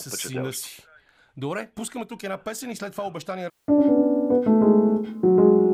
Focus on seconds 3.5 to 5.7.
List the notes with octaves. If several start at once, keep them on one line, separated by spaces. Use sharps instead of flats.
D4
C#4
B3
C#4
B3
A3
G#3
F#3
G#3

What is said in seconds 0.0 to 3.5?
с сина си. Добре, пускаме тук една песен и след това обещания